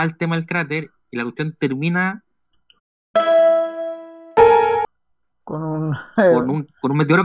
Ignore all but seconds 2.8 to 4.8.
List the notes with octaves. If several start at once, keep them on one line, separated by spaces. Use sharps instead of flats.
E4 E5
A4 A#4 G#5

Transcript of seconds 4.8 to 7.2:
con un, con un, con un meteoro